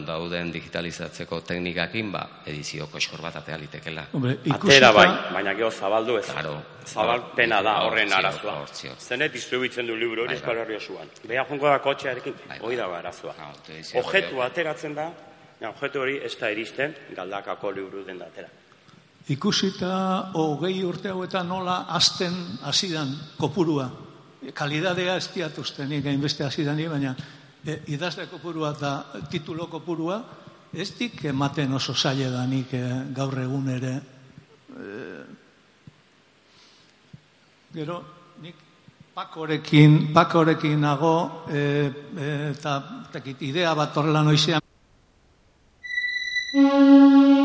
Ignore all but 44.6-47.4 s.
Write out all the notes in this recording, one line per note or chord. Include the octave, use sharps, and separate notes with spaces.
B6
C#4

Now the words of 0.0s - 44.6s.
dauden digitalizatzeko teknikakin, ba, edizio koskor bat atea litekela. hombre, Atera bai, baina gero zabaldu ez. Claro. Zabalpena da horren arazoa. hortzio. Zenet distribuitzen du liburu hori Bai, Euskal bai. Herri osoan. Beha jongo da kotxearekin, Bai, hori dago arazoa. Ah, Ojetu ateratzen da, ja, ojetu hori ez da iristen galdakako liburu den datera. ikusita hogei urte hauetan nola azten hasidan kopurua. Kalidadea ez diatuztenik hainbeste hasidanik, baina e, idazle kopurua eta titulo kopurua ez dik ematen oso zaila da nik e, gaur egun ere. E, gero, nik pakorekin, pakorekin nago e, e, eta tekit, idea bat horrela noizea